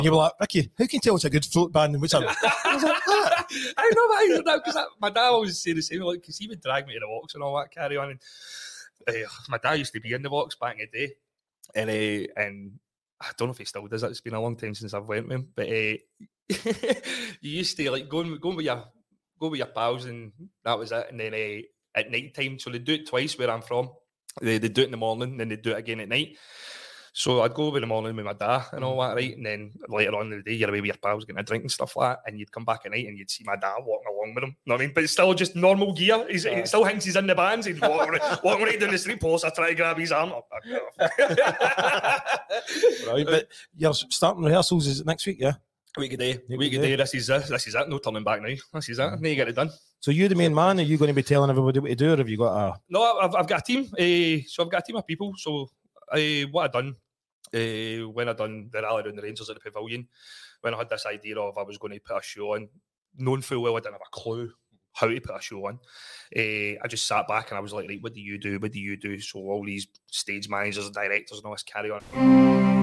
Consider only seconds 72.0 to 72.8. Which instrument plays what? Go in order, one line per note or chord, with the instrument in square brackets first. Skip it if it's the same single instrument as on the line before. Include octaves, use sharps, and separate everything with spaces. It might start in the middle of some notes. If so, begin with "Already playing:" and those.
[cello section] C3 G3 C4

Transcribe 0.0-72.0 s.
when you were like, Ricky, who can tell it's a good flute band and which a I know that I heard that because my dad always say the same, like, because he would drag me to the walks and all that carry on. And uh, my dad used to be in the box back in the day, and uh, and I don't know if he still does it. It's been a long time since I've went with him, but uh, you used to like going going with your go with your pals, and that was it. And then uh, at night time, so they do it twice where I'm from. They they do it in the morning, then they do it again at night. So I'd go over in the morning with my dad and all that, right? And then later on in the day, you're away with your pals getting a drink and stuff like that. And you'd come back at night and you'd see my dad walking along with him. You know what I mean? But it's still just normal gear. He's, he still thinks he's in the bands. He's walking, walking right down the street post. I try to grab his arm. Right? But you're starting rehearsals is it next week, yeah? Week a day. Week a day. This is it. This is it. No turning back now. This is it. Now you get it done. So you're the main man, are you going to be telling everybody what to do, or have you got a No, I've, I've got a team. Uh, so I've got a team of people. So uh, what I've done uh, when I done the rally around the Rangers at the Pavilion, when I had this idea of I was going to put a show on, knowing full well I didn't have a clue how to put a show on. Uh, I just sat back and I was like, right, what do you do? What do you do? So all these stage managers and directors and all this carry on.